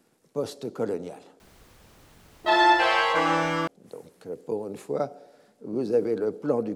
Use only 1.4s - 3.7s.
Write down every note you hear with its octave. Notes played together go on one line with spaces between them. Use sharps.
A2 F4 E5 A5
G#4 A#4 C5 C#5 E5 G5
E3 D4